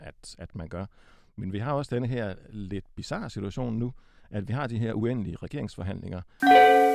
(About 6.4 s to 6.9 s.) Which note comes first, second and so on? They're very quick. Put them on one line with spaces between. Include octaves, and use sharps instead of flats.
C#4 F#5 A4 C5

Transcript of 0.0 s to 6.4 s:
at, at man gør. Men vi har også denne her lidt bizarre situation nu, at vi har de her uendelige regeringsforhandlinger,